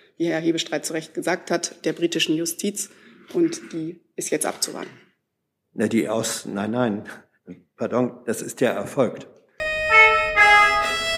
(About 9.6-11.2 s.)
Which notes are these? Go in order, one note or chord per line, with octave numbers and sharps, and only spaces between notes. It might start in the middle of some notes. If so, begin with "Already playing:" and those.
Already playing: D#5
A4
G#4 E5
E5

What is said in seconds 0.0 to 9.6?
wie Herr Hebestreit zu Recht gesagt hat, der britischen Justiz und die ist jetzt abzuwarten. Na, die aus, nein, nein, pardon, das ist ja erfolgt.